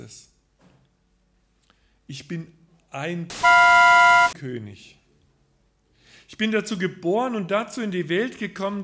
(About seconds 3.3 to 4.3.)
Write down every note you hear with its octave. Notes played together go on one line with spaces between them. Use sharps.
F5 B5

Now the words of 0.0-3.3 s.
es. Ich bin ein